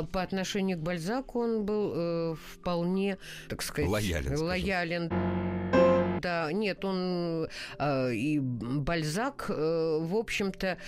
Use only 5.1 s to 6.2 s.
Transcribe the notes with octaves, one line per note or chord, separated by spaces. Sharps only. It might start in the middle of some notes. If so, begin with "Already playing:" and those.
Already playing: F#1 F#2 F3
F#1 F#2 F3 C4 C5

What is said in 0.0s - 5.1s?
по отношению к Бальзаку он был э, вполне, так сказать... Лоялен. Лоялен,